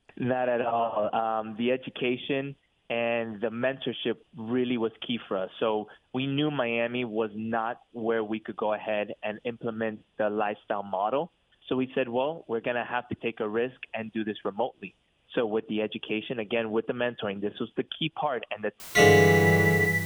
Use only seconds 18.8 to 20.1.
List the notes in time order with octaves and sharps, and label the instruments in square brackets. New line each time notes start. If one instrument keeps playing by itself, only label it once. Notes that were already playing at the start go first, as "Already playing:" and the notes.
[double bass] G2 E3 [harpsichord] D3 G#3 F4 [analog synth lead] B6